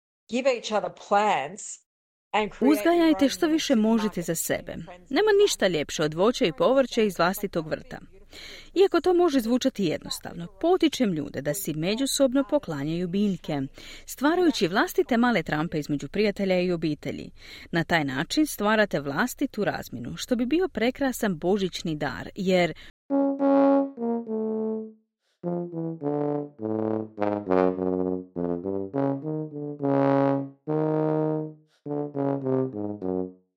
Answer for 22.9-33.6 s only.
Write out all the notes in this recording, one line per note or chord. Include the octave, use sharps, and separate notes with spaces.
C#4
C#4
A#3
A3
F3
E3
D3
A2
G#2
F#2
F#2
F2
G2
C#3
D#3
D3
C#3
D#3
D3
C#3
C3
G#2
F#2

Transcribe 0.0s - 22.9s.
give each other plants Uzgajajte što više možete za sebe. Nema ništa ljepše od voća i povrća iz vlastitog vrta. Iako to može zvučati jednostavno, potičem ljude da si međusobno poklanjaju biljke, stvarajući vlastite male trampe između prijatelja i obitelji. Na taj način stvarate vlastitu razminu, što bi bio prekrasan božićni dar, jer